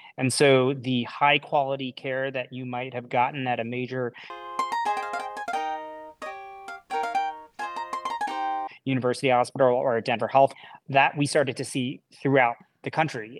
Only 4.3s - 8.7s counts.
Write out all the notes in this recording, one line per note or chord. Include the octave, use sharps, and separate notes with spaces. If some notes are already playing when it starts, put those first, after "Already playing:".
Already playing: F4 G#4 C5
C6
A#5
G#4 C5 D#5 G#5
G5
F5
F5
G5
G#5
F5
D#4 A#4 D#5 G5
G4 C#5 D#5
F5
D#4 A#4 C#5 G5
F5
G5
F4 C5 D#5 G#5
A#5
C6
C6
A#5
G#5
D#4 G4 C5 G5